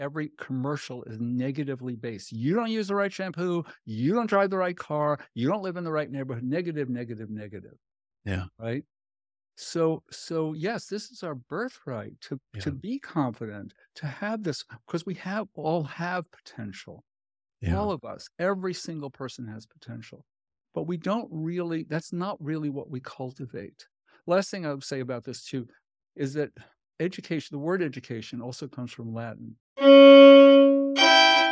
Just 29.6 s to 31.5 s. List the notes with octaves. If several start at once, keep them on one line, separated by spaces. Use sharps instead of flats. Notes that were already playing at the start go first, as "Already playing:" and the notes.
C#4
E4 G5